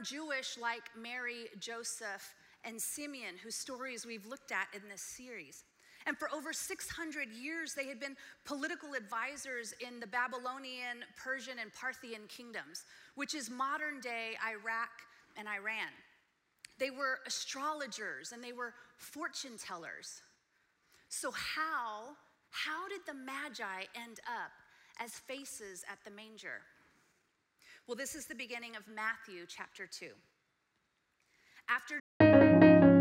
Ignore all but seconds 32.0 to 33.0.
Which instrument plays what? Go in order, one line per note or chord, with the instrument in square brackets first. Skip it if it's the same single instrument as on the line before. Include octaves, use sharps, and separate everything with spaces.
[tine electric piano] G#2 [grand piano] D#4
[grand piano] C#4
D#4
[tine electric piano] F3 C#4 F4
[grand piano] D#4
C#4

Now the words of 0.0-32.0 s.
Jewish like Mary, Joseph, and Simeon, whose stories we've looked at in this series. And for over 600 years, they had been political advisors in the Babylonian, Persian, and Parthian kingdoms, which is modern day Iraq and Iran. They were astrologers and they were fortune tellers. So, how how did the Magi end up as faces at the manger? Well, this is the beginning of Matthew chapter 2. After